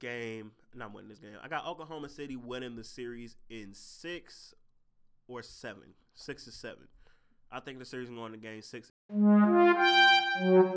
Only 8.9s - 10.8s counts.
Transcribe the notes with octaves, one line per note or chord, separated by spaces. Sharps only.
G#3
F4
G5
F#3